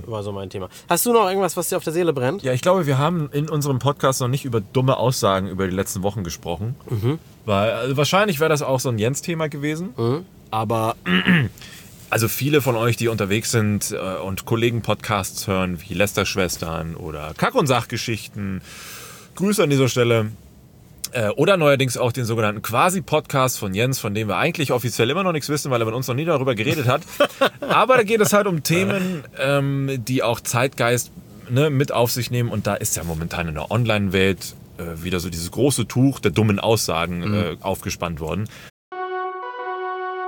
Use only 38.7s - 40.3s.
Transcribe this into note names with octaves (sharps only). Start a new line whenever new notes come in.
F#4
B4
F#4